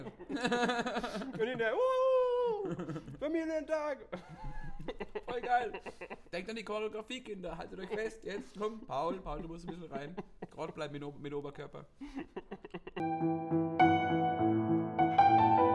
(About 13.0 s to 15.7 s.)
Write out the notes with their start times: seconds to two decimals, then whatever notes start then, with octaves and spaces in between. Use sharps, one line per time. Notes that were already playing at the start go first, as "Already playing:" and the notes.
Already playing: E3 G5
13.20 E3
13.51 E3
13.79 E3 F#5
14.10 E3
14.39 A2
14.68 E3
14.99 E3 F#5
15.18 G5
15.29 A2
15.38 A5
15.58 A2 B4